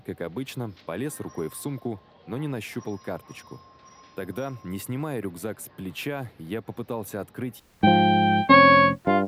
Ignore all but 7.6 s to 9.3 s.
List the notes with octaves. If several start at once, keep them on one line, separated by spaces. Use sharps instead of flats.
G#2 F3 G5
F1 C4 C#4 C#5
G2 F4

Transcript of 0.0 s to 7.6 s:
как обычно, полез рукой в сумку, но не нащупал карточку. Тогда, не снимая рюкзак с плеча, я попытался открыть